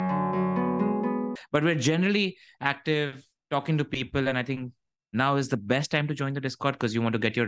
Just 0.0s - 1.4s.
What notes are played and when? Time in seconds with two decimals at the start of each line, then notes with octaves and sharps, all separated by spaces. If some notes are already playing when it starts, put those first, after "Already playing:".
Already playing: F#2
0.09 D3
0.33 F#2
0.56 B3
0.79 G#3
1.03 B3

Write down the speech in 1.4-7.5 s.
but we're generally active, talking to people, and I think now is the best time to join the discord because you want to get your